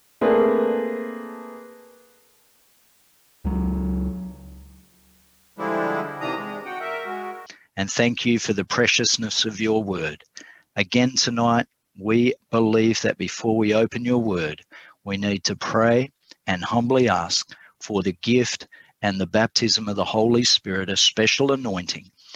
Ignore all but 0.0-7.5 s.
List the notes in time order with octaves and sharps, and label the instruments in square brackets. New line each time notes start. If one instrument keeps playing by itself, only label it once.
[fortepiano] A3 A#3 C4 D4 G#4 B4
[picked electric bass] C#2 F#3
[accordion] D3 F3 G3 G#3 D4 E4
C3 D#3 E3 D4 A#5 D#6
G#3 D4
F#4 F#5 G5
A#4 E5
G#3 F#4